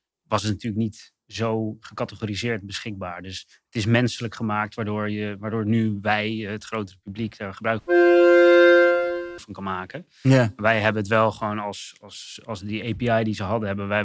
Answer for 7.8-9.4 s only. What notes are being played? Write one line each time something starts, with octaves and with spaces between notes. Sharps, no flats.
F4 C5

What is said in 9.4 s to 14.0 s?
van kan maken. Ja. Wij hebben het wel gewoon als, als, als die API die ze hadden, hebben wij